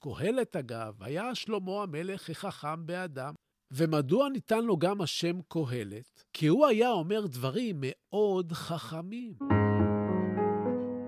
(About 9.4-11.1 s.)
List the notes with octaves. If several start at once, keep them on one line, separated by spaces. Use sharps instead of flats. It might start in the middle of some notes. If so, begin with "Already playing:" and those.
Already playing: C#4
G#2
G#2
F#3
G#4
B3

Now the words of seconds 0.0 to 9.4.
קהלת, אגב, היה שלמה המלך החכם באדם. ומדוע ניתן לו גם השם קהלת? כי הוא היה אומר דברים מאוד חכמים.